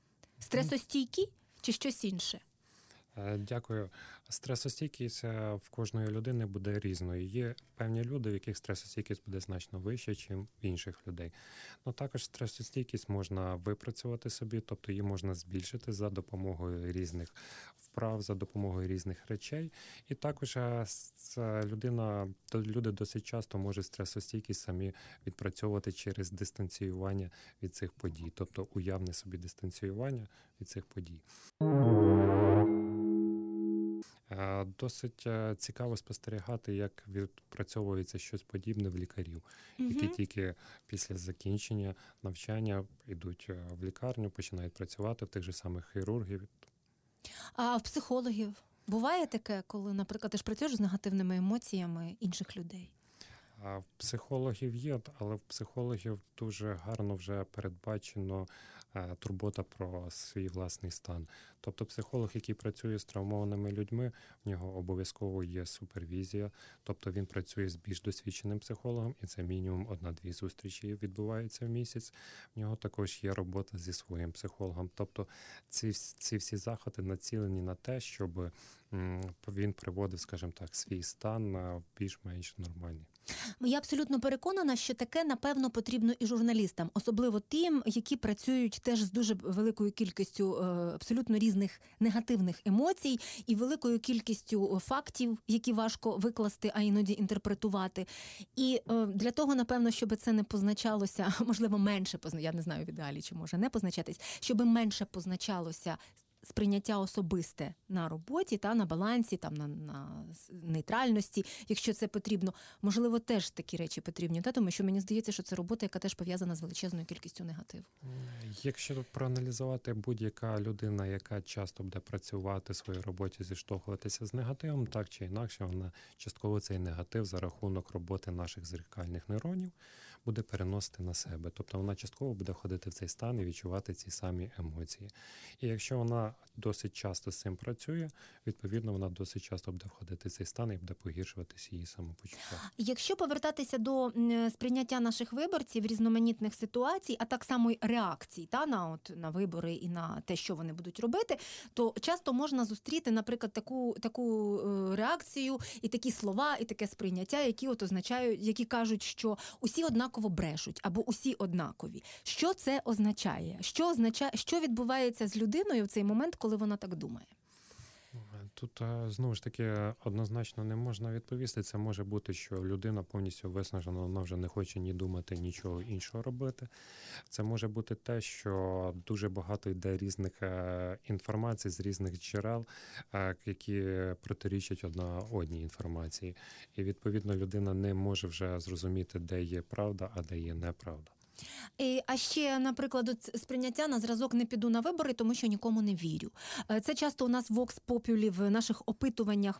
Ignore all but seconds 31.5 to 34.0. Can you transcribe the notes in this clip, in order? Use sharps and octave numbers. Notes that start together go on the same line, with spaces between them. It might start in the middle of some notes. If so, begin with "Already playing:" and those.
D#3 G#4
C#3
A#2 E4
G#2
G2 E4
G#4
G#2
G2 E4
G#2
G#3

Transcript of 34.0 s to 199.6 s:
Е, Досить е, цікаво спостерігати, як відпрацьовується щось подібне в лікарів, які тільки після закінчення навчання йдуть е, в лікарню, починають працювати в тих же самих хірургів. А в психологів буває таке, коли, наприклад, ти ж працюєш з негативними емоціями інших людей? А в психологів є, але в психологів дуже гарно вже передбачено е, турбота про свій власний стан. Тобто, психолог, який працює з травмованими людьми, в нього обов'язково є супервізія, тобто він працює з більш досвідченим психологом, і це мінімум одна-дві зустрічі відбувається в місяць. В нього також є робота зі своїм психологом. Тобто, ці, ці всі заходи націлені на те, щоб він приводив, скажімо так, свій стан на більш-менш нормальний. Я абсолютно переконана, що таке напевно потрібно і журналістам, особливо тим, які працюють теж з дуже великою кількістю е, абсолютно різних негативних емоцій і великою кількістю фактів, які важко викласти, а іноді інтерпретувати. І е, для того, напевно, щоб це не позначалося, можливо, менше позна... я не знаю в ідеалі, чи може не позначатись, щоб менше позначалося сприйняття особисте на роботі та на балансі, там на, на нейтральності, якщо це потрібно. Можливо, теж такі речі потрібні, та тому що мені здається, що це робота, яка теж пов'язана з величезною кількістю негативу. Якщо проаналізувати будь-яка людина, яка часто буде працювати в своїй роботі, зіштовхуватися з негативом, так чи інакше, вона частково цей негатив за рахунок роботи наших зеркальних нейронів буде переносити на себе. Тобто вона частково буде входити в цей стан і відчувати ці самі емоції. І якщо вона досить часто з цим працює, відповідно, вона досить часто буде входити в цей стан і буде погіршуватися її самопочуття. Якщо повертатися до сприйняття наших виборців різноманітних ситуацій, а так само й реакцій та на от на вибори і на те, що вони будуть робити, то часто можна зустріти, наприклад, таку таку е, реакцію і такі слова, і таке сприйняття, які от означають, які кажуть, що усі однаково брешуть або усі однакові. Що це означає? Що означає, що відбувається з людиною в цей момент? Момент, коли вона так думає? Тут е, знову ж таки однозначно не можна відповісти. Це може бути, що людина повністю виснажена, вона вже не хоче ні думати, нічого іншого робити. Це може бути те, що дуже багато йде різних е, інформацій з різних джерел, е, які протирічать одна одній інформації. І відповідно людина не може вже зрозуміти, де є правда, а де є неправда. І, А ще, наприклад, сприйняття на зразок не піду на вибори, тому що нікому не вірю. Е, це часто у нас в Vox Populi в наших опитуваннях.